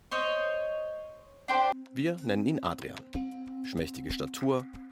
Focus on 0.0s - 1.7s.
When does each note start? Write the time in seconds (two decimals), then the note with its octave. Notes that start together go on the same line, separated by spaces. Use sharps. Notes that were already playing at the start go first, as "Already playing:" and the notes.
0.11 C5 C#5 D#5
1.48 D4 G4 C5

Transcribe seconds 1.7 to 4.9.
Wir nennen ihn Adrian. Schmächtige Statur,